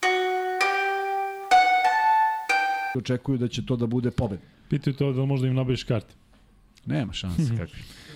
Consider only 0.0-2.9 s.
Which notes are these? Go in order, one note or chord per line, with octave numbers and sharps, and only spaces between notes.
F#4
G4
F#5
A5
G5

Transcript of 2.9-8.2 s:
očekuju da će to da bude pobed. Pitaju to da možda im nabaviš karte. Nema šanse kakvi.